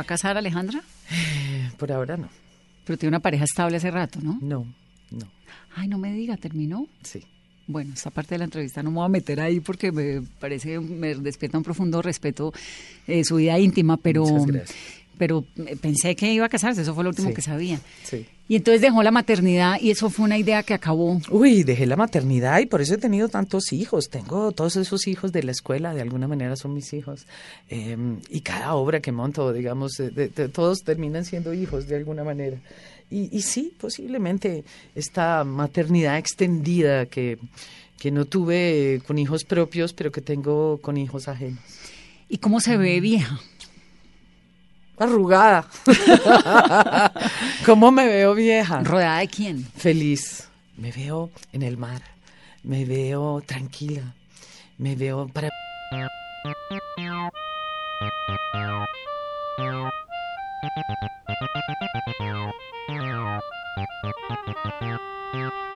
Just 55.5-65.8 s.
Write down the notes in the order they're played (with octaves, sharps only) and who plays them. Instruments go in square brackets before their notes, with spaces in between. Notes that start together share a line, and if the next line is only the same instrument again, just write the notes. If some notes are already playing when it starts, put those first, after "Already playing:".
Already playing: [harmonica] F5
[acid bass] C3 [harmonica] F5
[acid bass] D3 [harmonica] D5
[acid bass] G3
[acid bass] F3 [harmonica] C5
[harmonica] C5
D#5
[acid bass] G#2
G2
[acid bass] G#2 [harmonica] F5
[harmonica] D#5
D#5
C5
D5
[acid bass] C3 [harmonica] D5
[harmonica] C5
D#5
F5
G5
[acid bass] D3 [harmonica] G5
[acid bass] D#3
G#2
G#2
[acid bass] G#2 [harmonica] F5
[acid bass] C3 [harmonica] D#5
[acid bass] D3 [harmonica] F5
[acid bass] D3 [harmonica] G5
[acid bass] G3 [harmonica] F5
[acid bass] A#2 [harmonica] G5
[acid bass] A#2 [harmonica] C5
[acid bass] G#2 [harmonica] A#4
[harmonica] C5
A#4
C5
A#4
[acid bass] D3
[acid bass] C3 [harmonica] D#5
[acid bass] A#2
[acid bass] G#2 [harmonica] D#5
[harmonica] D5
F5
F5
[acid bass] G2 [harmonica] G5
[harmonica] F5
[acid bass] G#2 [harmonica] D5
[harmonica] A#4
G4
[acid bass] A#2 [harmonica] G#4
[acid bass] G#2 [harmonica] G4
[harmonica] D#4
[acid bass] G#2
[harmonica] D4
[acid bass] A#2 [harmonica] G4
[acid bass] C3